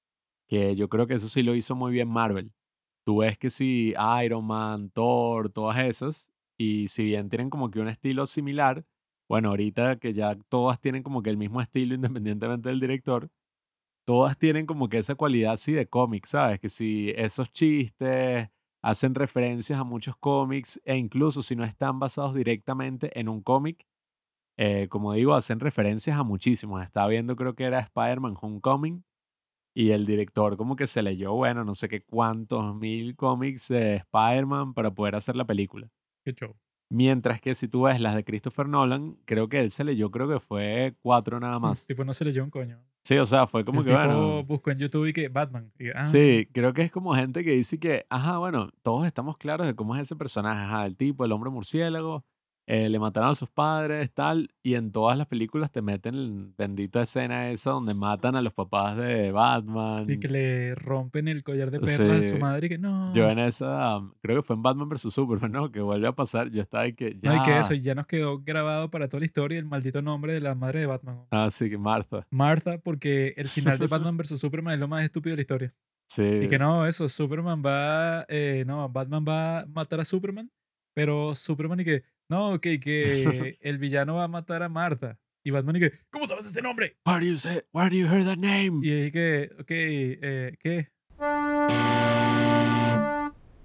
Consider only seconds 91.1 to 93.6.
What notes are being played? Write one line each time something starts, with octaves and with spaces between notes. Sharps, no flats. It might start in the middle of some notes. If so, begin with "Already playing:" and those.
D4
A#2 F#4